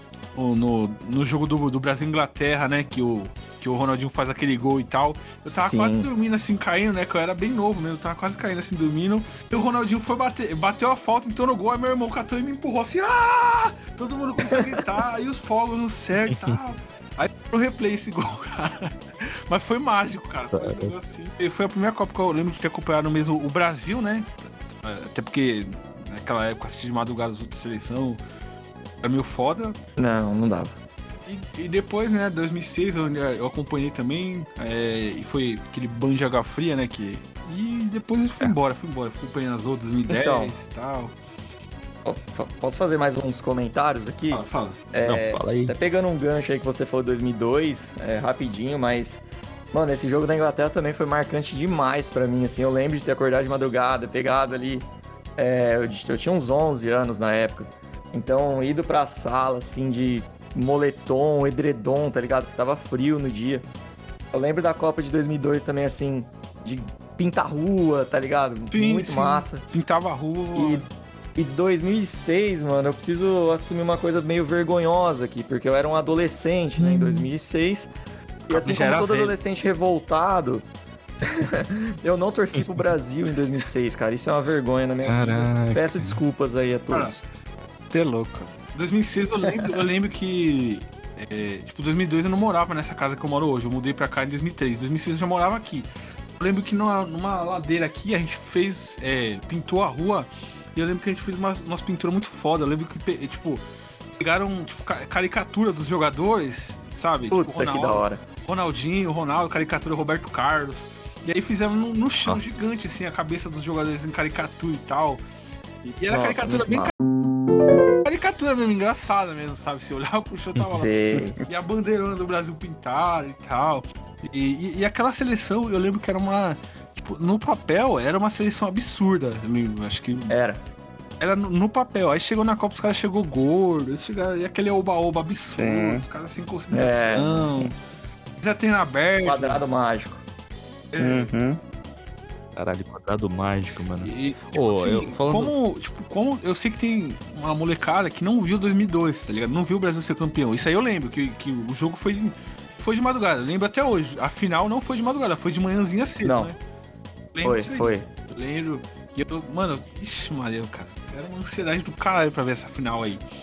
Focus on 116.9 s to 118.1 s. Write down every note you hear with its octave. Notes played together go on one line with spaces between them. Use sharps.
C3
C3
F3 A4
D5
F3 C#5
C5
B4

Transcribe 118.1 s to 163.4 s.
caricatura mesmo, engraçada mesmo, sabe? Você olhava pro chão tava lá. Sei. E a bandeirona do Brasil pintada e tal. E, e- e aquela seleção, eu lembro que era uma. Tipo, no papel, era uma seleção absurda. Acho que Era. era no, no papel. Aí chegou na Copa, os caras chegou gordo. chegaram- E aquele oba-oba absurdo. Sim. Os caras sem consideração. Já tem aberto. Quadrado mágico. é, Uhum. Caralho, quadrado mágico, mano. E, Ô, assim, eu falando- como, tipo, como eu sei que tem uma molecada que não viu 2002, tá ligado? Não viu o Brasil ser campeão. Isso aí eu lembro, que, que o jogo foi, foi de madrugada. Eu lembro até hoje. A final não foi de madrugada, foi de manhãzinha cedo, Não. né? Lembro Foi, foi. Lembro. E eu, mano, ixi, Maria, cara. Era uma ansiedade do caralho pra ver essa final aí.